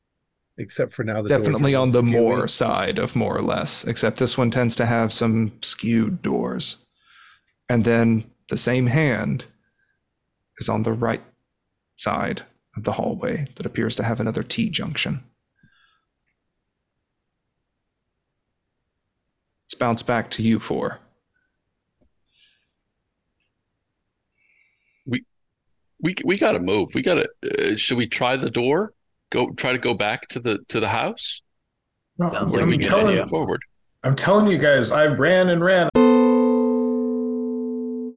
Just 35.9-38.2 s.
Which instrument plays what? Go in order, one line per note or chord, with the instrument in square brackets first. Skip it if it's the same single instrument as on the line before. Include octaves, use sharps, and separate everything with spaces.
[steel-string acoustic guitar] B3 A4 C5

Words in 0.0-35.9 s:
Except for now the Definitely on the little more side of more or less, except this one tends to have some skewed doors. And then the same hand is on the right side of the hallway that appears to have another T junction. Let's bounce back to you four. We we got to move. We got to. Uh, should we try the door? Go try to go back to the to the house. Sounds like I'm we a get telling, idea. forward? I'm telling you guys, I ran and ran.